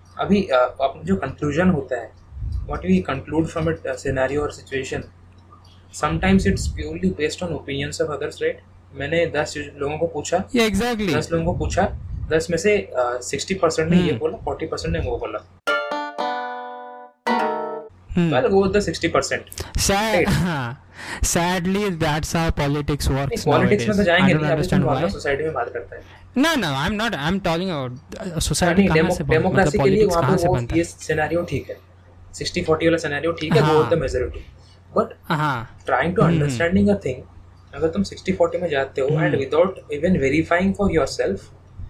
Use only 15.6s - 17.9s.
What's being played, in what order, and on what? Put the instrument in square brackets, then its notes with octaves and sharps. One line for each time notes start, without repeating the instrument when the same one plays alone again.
[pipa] A4 D5 F5
[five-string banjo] D4
B3 D4
[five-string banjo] A3 F#4 A#4 [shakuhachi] A#3 [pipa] B4
[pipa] D#3 [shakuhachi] A4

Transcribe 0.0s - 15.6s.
अभी अ, अपना जो कंक्लूजन होता है what we conclude from it scenario और situation sometimes it's purely based on opinions of others right मैंने दस लोगों को पूछा। Yeah exactly. दस लोगों को पूछा। दस में से सिक्सटी परसेंट ने ये हम्म। बोला फोर्टी परसेंट ने वो बोला।